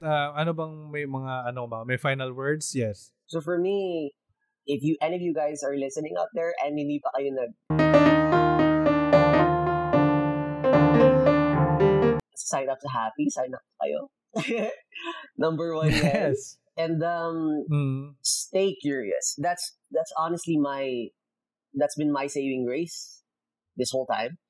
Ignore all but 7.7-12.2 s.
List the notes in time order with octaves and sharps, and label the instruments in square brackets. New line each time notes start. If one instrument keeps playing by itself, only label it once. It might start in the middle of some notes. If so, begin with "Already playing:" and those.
Already playing: [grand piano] D#2 D#3
D#4
D4
D#4
D#2 D#3 F4
D#4
D4
D#2 D3 F3 D4
D#4
F4
F4
D#2 D3 F3 D4
C4
D#2 D3 F3 D4
A#3
C4
D4
D#2 D3 F3
G3
A#3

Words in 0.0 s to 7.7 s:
Uh, ano bang may mga ano ba? May final words? Yes. So for me, if you any of you guys are listening out there and hindi pa kayo nag